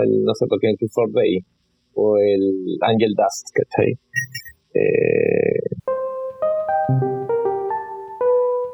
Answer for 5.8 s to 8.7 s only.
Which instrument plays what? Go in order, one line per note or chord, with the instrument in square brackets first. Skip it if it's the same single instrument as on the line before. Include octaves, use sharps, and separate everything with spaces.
[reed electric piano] C5
D#5
G5
C3
G4
A#4
G4
A5
B4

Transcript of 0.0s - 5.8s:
el, no sé por qué, el For Day, o el Angel Dust, ¿cachai? Eh,